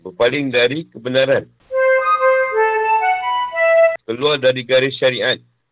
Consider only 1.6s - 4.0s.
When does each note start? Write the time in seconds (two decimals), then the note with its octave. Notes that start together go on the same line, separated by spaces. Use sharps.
1.72 C5
2.01 D#6
2.20 C5
2.53 A4
2.82 A5
3.01 F#5
3.22 B5
3.53 E5